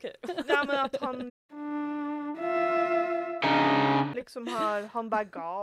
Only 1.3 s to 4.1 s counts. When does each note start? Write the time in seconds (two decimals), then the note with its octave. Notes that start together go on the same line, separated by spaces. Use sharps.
1.55 D4
2.39 F4 E5
3.44 C#3 D4 D#4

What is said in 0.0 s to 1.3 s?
it. Nei, men at han